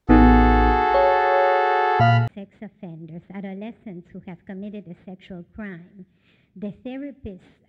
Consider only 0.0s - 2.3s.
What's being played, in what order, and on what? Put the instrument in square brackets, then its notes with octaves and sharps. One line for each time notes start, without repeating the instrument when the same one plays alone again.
[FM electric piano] A1 B3 D#4 [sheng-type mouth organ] F#4 G#4 A4
[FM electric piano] C#5
[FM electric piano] A#2 F5 [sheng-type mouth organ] B5 F6